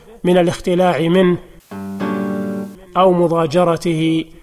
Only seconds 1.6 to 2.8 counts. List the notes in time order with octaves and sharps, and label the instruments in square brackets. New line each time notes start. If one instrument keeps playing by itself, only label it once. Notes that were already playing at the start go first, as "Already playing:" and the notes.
[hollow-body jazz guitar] G2
G2 A#2 D3 F#3 G3 C#4